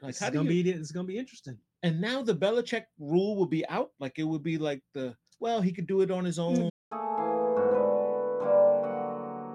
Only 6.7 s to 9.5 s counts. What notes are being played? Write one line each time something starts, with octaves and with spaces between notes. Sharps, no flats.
A3 A#3 G#4 A4
E3 F5
G#2 B3 F#4
D3 A4 B4
D3 G3 A#3
F#3 A#3 F#5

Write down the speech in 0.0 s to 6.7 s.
Like, It's how do gonna you? be it's gonna be interesting. and now the Belichick rule will be out. Like it would be like the well, he could do it on his own.